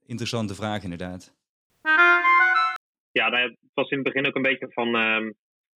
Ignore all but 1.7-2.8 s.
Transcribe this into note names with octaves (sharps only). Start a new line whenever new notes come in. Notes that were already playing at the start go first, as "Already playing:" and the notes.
D#4
F4
C6
F#5
E6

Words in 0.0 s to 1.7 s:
interessante vraag inderdaad.